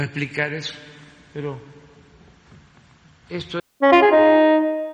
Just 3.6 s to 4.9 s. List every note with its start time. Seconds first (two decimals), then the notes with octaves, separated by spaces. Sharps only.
3.82 C#4
3.92 F4
4.02 G#4
4.12 D#4